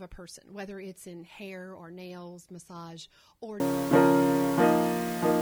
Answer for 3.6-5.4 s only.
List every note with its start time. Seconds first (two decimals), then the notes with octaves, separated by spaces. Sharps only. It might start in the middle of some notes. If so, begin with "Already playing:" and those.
Already playing: C#3 F3 C#4 A#4
3.91 C#3 F3 C#4 A#4
4.58 F3 A#3 D#4
5.22 F3 A#3 D#4